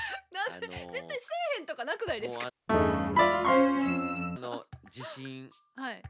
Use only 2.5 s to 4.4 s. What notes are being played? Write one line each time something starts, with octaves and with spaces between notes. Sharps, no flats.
E2 G2 C#3 A3 D#4
G#3 F4 D5 E5 B5
C#4 C5 F5 C6 C#6
F2 E6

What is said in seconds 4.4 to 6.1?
もうあの自信はい。